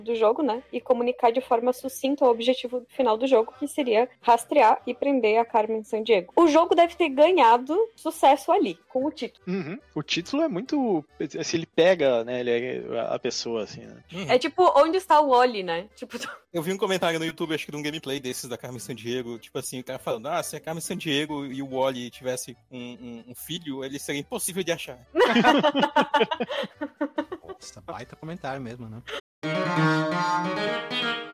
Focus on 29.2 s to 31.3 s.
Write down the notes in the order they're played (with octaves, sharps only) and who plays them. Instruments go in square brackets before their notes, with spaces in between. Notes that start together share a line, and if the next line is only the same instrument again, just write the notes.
[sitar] D#3
F#3
F3
D#3
F3
F#3
G#3
A#3
B3
A#3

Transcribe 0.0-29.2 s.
do jogo, né? E comunicar de forma sucinta o objetivo final do jogo, que seria rastrear e prender a Carmen Sandiego. O jogo deve ter ganhado sucesso ali, com o título. Uhum. O título é muito. Se ele pega, né? Ele é a pessoa, assim, né? É tipo, onde está o Wally, né? Tipo, Eu vi um comentário no YouTube, acho que de um gameplay desses da Carmen Sandiego, tipo assim, o cara falando, ah, se a Carmen Sandiego e o Wally tivesse um, um- um filho, ele seria impossível de achar. Nossa, baita comentário mesmo, né?